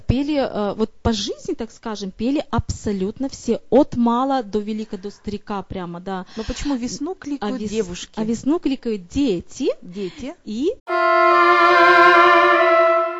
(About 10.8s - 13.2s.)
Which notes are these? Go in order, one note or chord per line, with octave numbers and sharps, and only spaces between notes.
F4 E5
D5
C5
D5
E5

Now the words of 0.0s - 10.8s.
пели, э, вот по жизни, так скажем, пели абсолютно все, от мала до велика, до старика прямо, да. Но почему весну кликают вес... девушки. А весну кликают дети, дети и